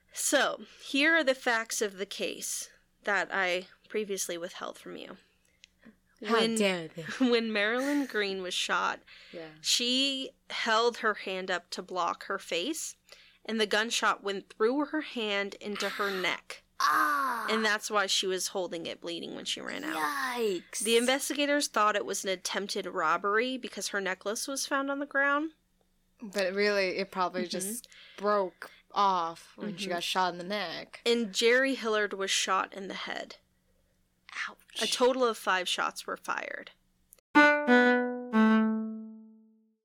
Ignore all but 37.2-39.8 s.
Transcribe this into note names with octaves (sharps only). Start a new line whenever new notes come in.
D4
B3
A3